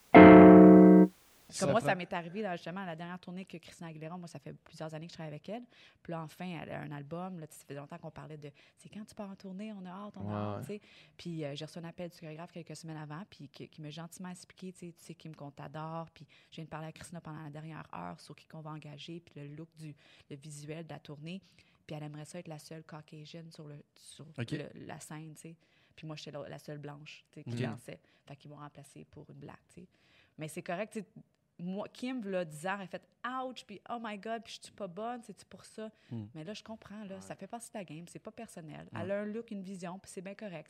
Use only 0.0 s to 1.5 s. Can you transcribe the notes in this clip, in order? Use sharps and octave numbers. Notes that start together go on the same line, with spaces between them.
F#3 D#4 A4 C5 E5 F5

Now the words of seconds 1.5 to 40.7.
Ça Comme moi, prend- ça m'est arrivé là, justement à la dernière tournée que Christina Aguilera. Moi, ça fait plusieurs années que je travaille avec elle. Puis là, enfin, elle a un album. Là, tu sais, ça fait longtemps qu'on parlait de c'est quand tu pars en tournée, on a hâte, on a hâte. ouais. tu sais. Puis euh, j'ai reçu un appel du chorégraphe quelques semaines avant, puis qui, qui m'a gentiment expliqué, tu sais, tu sais, Kim, qu'on t'adore. Puis je viens de parler à Christina pendant la dernière heure sur qui qu'on va engager, puis le look du le visuel de la tournée. Puis elle aimerait ça être la seule Caucasian sur, le, sur le- la scène, tu sais. Puis moi, j'étais la, la seule blanche, tu sais, qui OK. dansait. Fait qu'ils m'ont remplacée pour une blague, tu sais. Mais c'est correct, tu sais. Moi, Kim, là, 10 ans, elle a fait ouch, puis oh my God, puis je suis pas bonne, c'est pour ça? Hmm. Mais là, je comprends, là, ça fait partie de la game, c'est pas personnel. Elle a un look, une vision, puis c'est bien correct.